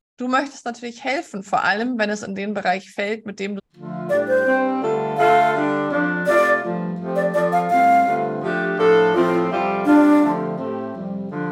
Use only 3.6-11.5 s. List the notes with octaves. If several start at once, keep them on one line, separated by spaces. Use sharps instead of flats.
D3 F3 A3 F4
A2 G3 D4 G4 D5
C5
G2 G3 C4
G2 D3 A3 F4 A4
D3 A3 F4 A4 F5
D3 G3 D4
F2 F3 D4
C3 A3 F4 D5
G2 F3 A3
F3 A3 C4 G4
D5
F3 C4 F4 A4 D5
F5
A2 G3 C4 F5
G2 D3 A3 C4 F4
F3 A3 D4 G4
A2 F3 D4 A4
A2 F3 A3 C4 F4
F2 C3 G3 F4 A4
C3 G3 D4 F4
D3 F3 A3 C4 G4
A2 A3 C4 G4
F2 C3 G3
D3 F3 D4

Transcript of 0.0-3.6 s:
du möchtest natürlich helfen, vor allem wenn es in den Bereich fällt, mit dem du